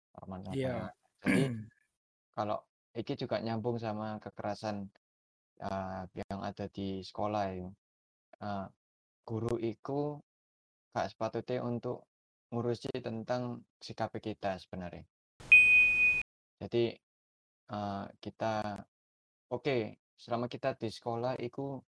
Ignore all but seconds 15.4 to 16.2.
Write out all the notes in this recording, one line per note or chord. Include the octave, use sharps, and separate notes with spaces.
D#7